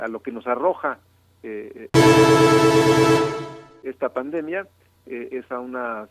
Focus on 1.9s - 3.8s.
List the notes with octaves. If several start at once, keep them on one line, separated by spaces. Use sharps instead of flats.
C#3 E4 A4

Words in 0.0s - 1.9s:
a lo que nos arroja eh,